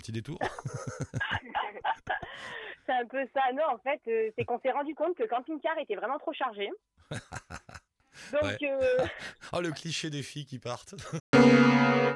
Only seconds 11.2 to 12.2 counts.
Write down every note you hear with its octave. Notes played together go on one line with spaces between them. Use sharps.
C#3 A#3 B3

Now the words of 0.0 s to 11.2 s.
petit détour? C'est un peu ça. Non, en fait, euh, c'est qu'on s'est rendu compte que le camping-car était vraiment trop chargé. Donc, Ouais. euh, Oh, le cliché des filles qui partent.